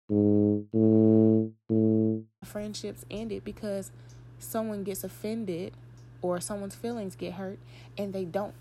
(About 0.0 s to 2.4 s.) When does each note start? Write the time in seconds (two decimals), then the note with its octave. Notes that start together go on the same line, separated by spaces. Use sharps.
0.10 G#2
0.74 A2
1.70 A2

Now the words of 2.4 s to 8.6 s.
friendships ended because someone gets offended or someone's feelings get hurt and they don't